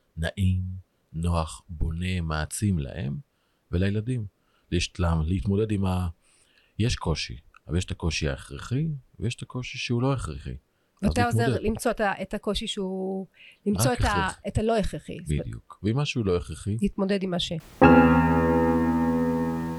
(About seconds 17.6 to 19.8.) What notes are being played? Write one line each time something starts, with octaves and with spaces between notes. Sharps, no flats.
E2 C4 G#5 F6 E7